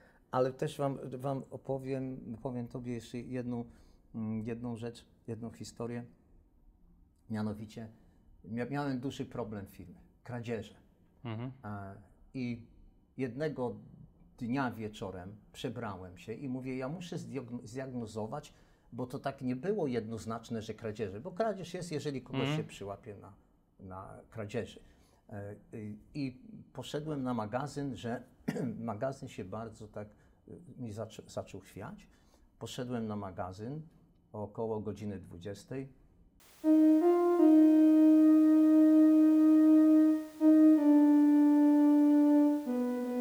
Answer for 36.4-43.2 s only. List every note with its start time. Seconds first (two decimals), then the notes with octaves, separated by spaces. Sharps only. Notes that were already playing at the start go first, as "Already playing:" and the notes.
36.63 D#4
37.01 F4
37.39 D#4
40.40 D#4
40.78 D4
42.66 B3
43.04 B3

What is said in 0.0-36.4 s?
Ale też wam, wam opowiem, powiem Tobie jeszcze jedną, mm, jedną rzecz, jedną historię. Mianowicie mia- miałem duży problem w firmie, kradzieże. E, I jednego dnia wieczorem przebrałem się i mówię, ja muszę zdiagno- zdiagnozować, bo to tak nie było jednoznaczne, że kradzieże, bo kradzież jest, jeżeli kogoś się przyłapie na, na kradzieży. E, i- poszedłem na magazyn, że magazyn się bardzo tak y, mi zaczą, zaczął chwiać. Poszedłem na magazyn około godziny 20